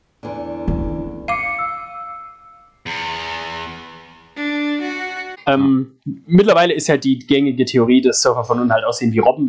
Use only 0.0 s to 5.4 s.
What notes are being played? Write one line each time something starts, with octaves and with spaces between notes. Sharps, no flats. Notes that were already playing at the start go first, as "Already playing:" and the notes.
E2 D3
C#4
F5 D6 C7 C#7
E6
E2
D4
F#4